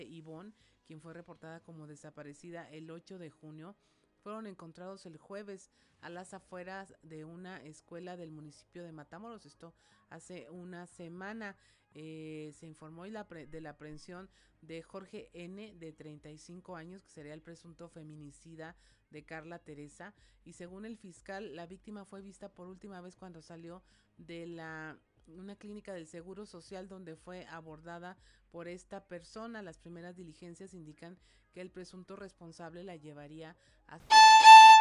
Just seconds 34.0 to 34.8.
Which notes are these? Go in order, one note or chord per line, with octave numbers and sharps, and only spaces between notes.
A5
A5